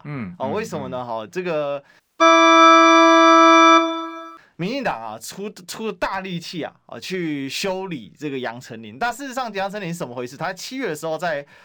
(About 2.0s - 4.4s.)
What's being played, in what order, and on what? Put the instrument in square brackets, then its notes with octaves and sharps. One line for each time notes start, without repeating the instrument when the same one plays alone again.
[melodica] E4 D6